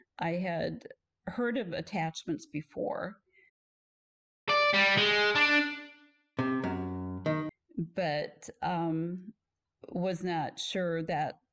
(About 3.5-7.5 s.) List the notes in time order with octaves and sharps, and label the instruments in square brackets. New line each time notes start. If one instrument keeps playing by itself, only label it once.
[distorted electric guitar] D5
G3
G#3
D4
[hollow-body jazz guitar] C3
F#2
D#3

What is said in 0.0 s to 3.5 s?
I had heard of attachments before,